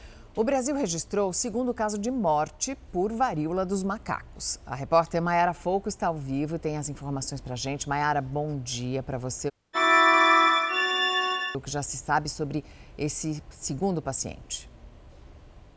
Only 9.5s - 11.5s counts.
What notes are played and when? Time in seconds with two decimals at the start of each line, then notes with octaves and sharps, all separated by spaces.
9.75 E4 F#4 E5 D6 A6
10.70 F#4 A6 F7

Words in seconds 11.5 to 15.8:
O que já se sabe sobre esse segundo paciente?